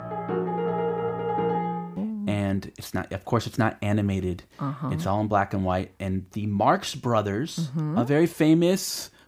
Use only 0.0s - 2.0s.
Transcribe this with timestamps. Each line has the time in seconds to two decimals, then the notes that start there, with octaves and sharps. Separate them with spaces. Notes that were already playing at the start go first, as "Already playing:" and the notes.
Already playing: A#1
0.11 G#4
0.28 F3 F#4 A#4
0.47 G#4
0.58 A#4
0.65 A#1 G#4
0.78 A#4
0.88 G#4
0.98 A#1 A#4
1.08 G#4
1.19 A#4
1.29 G#4
1.38 F3 A#4
1.49 G#4